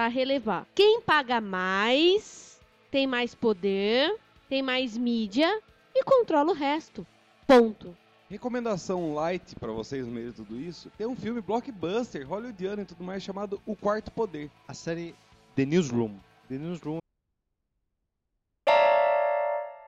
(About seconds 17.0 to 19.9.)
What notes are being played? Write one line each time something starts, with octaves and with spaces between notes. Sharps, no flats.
C#5 D5 E5 F5 A5 A#5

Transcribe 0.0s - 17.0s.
a relevar. Quem paga mais tem mais poder, tem mais mídia e controla o resto. Ponto. Recomendação light pra vocês no meio de tudo isso: tem um filme blockbuster, hollywoodiano e tudo mais chamado O Quarto Poder. A série The Newsroom. The Newsroom